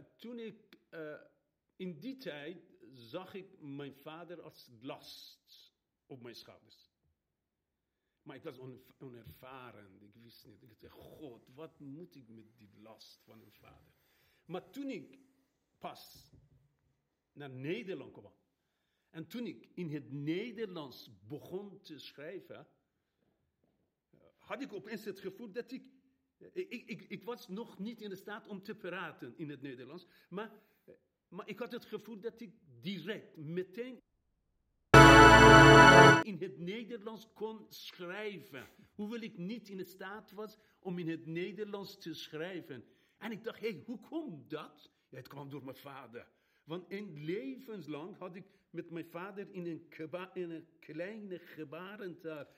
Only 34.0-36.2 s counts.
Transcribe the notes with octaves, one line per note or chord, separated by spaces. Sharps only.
A#1 C#3 E4 A4 F#6